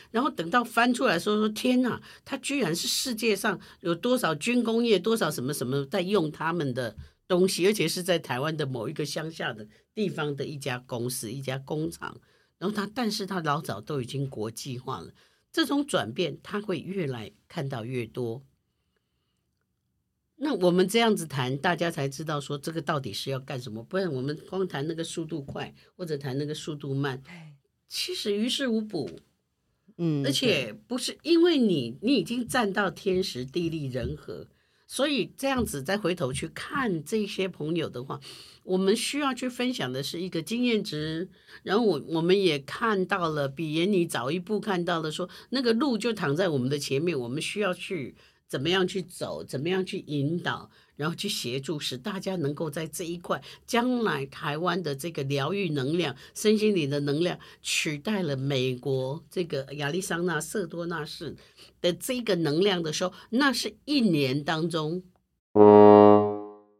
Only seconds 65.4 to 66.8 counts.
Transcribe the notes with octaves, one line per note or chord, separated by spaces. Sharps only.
G#2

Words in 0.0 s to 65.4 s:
然后等到翻出来说说，天哪，它居然是世界上有多少军工业，多少什么什么在用他们的东西，而且是在台湾的某一个乡下的地方的一家公司、一家工厂。然后他，但是他老早都已经国际化了。这种转变，他会越来看到越多。那我们这样子谈，大家才知道说这个到底是要干什么。不然我们光谈那个速度快，或者谈那个速度慢，其实于事无补。嗯，而且不是因为你，你已经站到天时地利人和。所以这样子再回头去看这些朋友的话，我们需要去分享的是一个经验值。然后我我们也看到了，比眼里早一步看到了，说那个路就躺在我们的前面，我们需要去。怎么样去走？怎么样去引导？然后去协助，使大家能够在这一块，将来台湾的这个疗愈能量、身心灵的能量，取代了美国这个亚利桑那瑟多纳市的这个能量的时候，那是一年当中